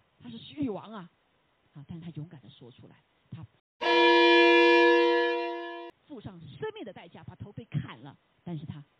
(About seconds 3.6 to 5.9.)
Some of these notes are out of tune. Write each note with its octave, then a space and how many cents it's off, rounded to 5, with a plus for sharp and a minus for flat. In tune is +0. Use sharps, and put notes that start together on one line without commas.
F4 -35 B4 -45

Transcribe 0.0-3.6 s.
他是希律王啊？啊，但是他勇敢的说出来。他